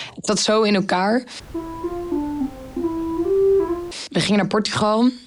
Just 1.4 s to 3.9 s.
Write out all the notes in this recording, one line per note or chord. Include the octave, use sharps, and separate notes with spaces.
E4
F4
D4
C4
F4
E4
F4
G4
E4
F4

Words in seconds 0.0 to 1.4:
het zat zo in elkaar.